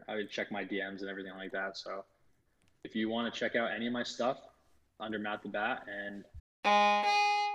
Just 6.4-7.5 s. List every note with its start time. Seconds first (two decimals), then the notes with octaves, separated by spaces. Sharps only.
6.64 G#3
7.05 G#4